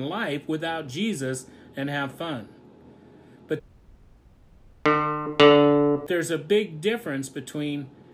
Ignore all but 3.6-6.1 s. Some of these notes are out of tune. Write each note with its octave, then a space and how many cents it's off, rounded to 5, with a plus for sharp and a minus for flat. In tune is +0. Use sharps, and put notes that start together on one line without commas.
D3 +40
D3 -15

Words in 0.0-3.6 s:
life without Jesus and have fun. But